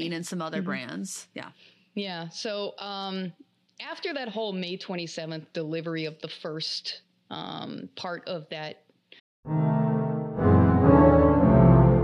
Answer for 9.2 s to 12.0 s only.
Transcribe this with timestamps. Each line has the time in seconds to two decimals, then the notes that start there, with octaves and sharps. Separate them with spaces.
9.49 C3 D#3 A3
10.36 F#2 A#2 E3 G#3 B3 C4
10.79 D#2 A2 D3 E3 C#4
11.39 B1 C3 E3 F3 A3 C4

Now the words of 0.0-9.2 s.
Dean and some other brands. Yeah. Yeah. So um, after that whole May 27th delivery of the first um, part of that